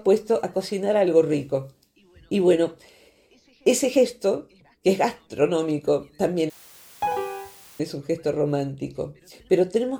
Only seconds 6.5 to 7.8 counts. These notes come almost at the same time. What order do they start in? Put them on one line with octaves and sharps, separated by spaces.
G#5 B4 G5 G4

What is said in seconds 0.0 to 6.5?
puesto a cocinar algo rico. Y bueno, ese gesto, que es gastronómico, también